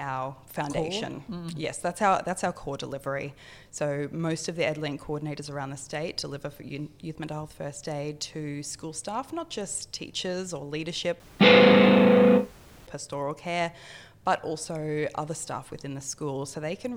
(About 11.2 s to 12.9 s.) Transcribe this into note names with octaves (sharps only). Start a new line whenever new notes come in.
G3 A3 B3 G#4 B4 C5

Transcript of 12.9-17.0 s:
pastoral care, but also other staff within the school, so they can